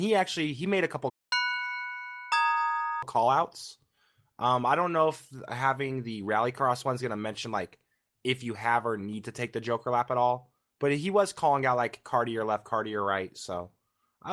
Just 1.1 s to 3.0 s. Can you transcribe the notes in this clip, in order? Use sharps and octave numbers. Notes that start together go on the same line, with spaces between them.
B5 F#6 C#7
A#5 D#6 G#6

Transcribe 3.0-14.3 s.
call outs. Um, I don't know if having the rallycross one's gonna mention like if you have or need to take the Joker lap at all. But he was calling out like car to your left, car to your right. So I